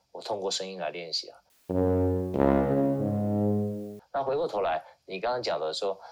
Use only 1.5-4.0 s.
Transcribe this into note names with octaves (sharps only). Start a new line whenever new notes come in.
F#2
C#2
C#3
G#2